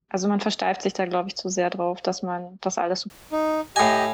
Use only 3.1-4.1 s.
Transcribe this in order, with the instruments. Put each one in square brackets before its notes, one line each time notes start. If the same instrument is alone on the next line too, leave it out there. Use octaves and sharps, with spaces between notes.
[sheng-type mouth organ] D#4
[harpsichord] A2 G#5 [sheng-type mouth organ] G4 D#5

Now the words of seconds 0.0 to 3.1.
Also man versteift sich da, glaube ich, zu sehr drauf, dass man das alles so